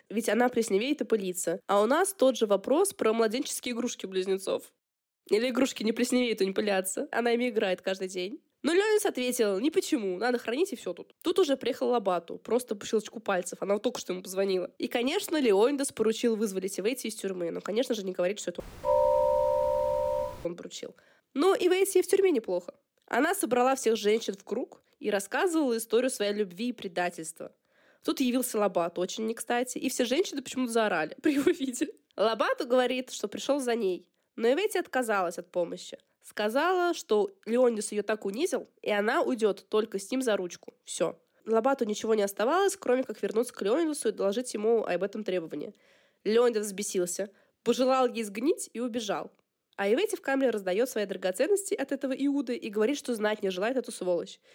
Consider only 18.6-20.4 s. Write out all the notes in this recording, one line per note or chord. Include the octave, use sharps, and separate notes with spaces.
C5 D5 A#5 B5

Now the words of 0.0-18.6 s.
ведь она плесневеет и пылится. А у нас тот же вопрос про младенческие игрушки близнецов. Или игрушки не плесневеют и не пылятся. Она ими играет каждый день. Но Леонис ответил, ни почему, надо хранить и все тут. Тут уже приехал Лобату, просто по щелчку пальцев, она только что ему позвонила. И, конечно, Леонидас поручил вызволить Ивейти из тюрьмы, но, конечно же, не говорит, что это